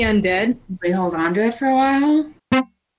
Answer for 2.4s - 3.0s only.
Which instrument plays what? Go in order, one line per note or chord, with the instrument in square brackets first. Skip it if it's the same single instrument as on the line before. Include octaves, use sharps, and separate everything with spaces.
[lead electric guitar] C4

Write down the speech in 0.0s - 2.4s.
undead? If we hold on to it for a while.